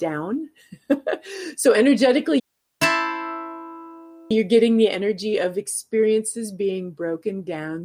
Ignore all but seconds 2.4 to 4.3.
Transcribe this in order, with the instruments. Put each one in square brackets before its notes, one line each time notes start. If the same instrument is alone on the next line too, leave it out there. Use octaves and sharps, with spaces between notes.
[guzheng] E4 C5 E5 A5